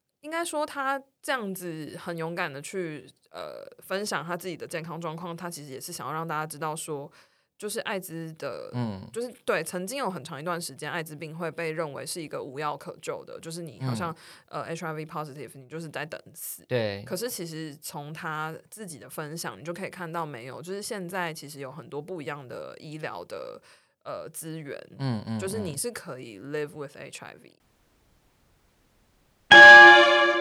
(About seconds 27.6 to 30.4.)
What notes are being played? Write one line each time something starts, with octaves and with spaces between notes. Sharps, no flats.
F4 D5 G#5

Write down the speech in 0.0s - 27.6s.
应该说他这样子很勇敢的去呃分享他自己的健康状况，他其实也是想要让大家知道说，就是艾滋的，嗯。就是对，曾经有很长一段时间，艾滋病会被认为是一个无药可救的，就是你好像、呃 HIV positive，你就是在等死。对，可是其实从他自己的分享，你就可以看到没有，就是现在其实有很多不一样的医疗的 呃资源，嗯嗯就是你嗯是可以 live with HIV。